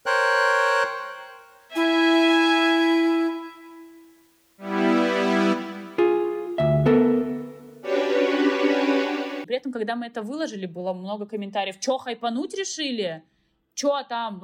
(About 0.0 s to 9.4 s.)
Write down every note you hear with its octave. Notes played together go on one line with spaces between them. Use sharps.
A#4 C5 C#5 G5 F#6
E4 E5 G#5
G3 B3 E4
F4 G#4
D2 E5
B3 A4 A#4
C#4 D4 F#4 G4 B4 C#5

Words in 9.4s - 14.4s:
При этом, когда мы это выложили, было много комментариев, что, хайпануть решили? Что там?